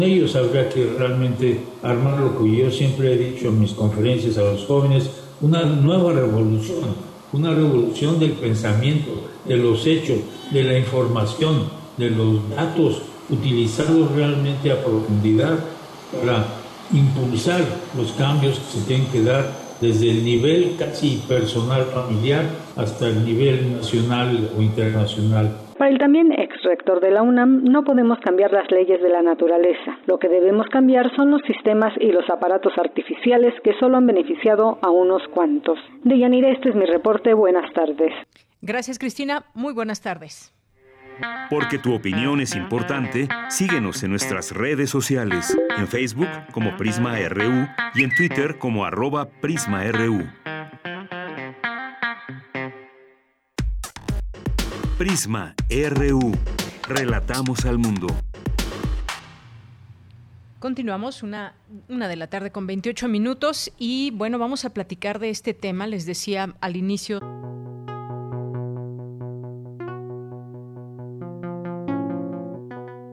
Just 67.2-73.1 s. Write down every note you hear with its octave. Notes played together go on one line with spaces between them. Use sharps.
B2 G#4
B2
B2
B2 G#4
B2
B2
B2
B2
B2
B2
B2
B2
F4
B2 F#4
B2
B2
B2
B2
B2
F3
F3
F3
A2 C#4
F3
F3
B2
B3
B2
B3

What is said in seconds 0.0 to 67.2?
ellos habría que realmente armar lo que yo siempre he dicho en mis conferencias a los jóvenes, una nueva revolución, una revolución del pensamiento, de los hechos, de la información, de los datos, utilizados realmente a profundidad para impulsar los cambios que se tienen que dar desde el nivel casi personal familiar hasta el nivel nacional o internacional. Para el también ex rector de la UNAM, no podemos cambiar las leyes de la naturaleza. Lo que debemos cambiar son los sistemas y los aparatos artificiales que solo han beneficiado a unos cuantos. Deyanira, este es mi reporte. Buenas tardes. Gracias, Cristina. Muy buenas tardes. Porque tu opinión es importante, síguenos en nuestras redes sociales, en Facebook como Prisma RU y en Twitter como arroba PrismaRU. Prisma RU. Relatamos al mundo. Continuamos una, una de la tarde con 28 minutos y bueno, vamos a platicar de este tema. Les decía al inicio